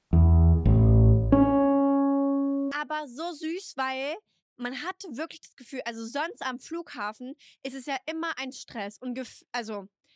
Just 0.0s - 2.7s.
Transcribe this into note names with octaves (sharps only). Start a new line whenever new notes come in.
E2
A1
C#4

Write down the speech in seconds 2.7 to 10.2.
aber so süß, weil man hatte wirklich das Gefühl, also sonst am Flughafen ist es ja immer ein Stress und also